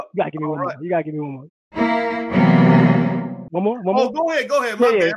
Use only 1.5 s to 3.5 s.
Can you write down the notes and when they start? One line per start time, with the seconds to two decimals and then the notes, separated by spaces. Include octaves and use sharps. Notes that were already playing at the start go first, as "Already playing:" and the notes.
1.74 A#3 E4
2.29 C3 E3 F#3 G3 A#3 B3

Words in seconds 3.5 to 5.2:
One more. One oh, go ahead. Go ahead. My yeah, bad.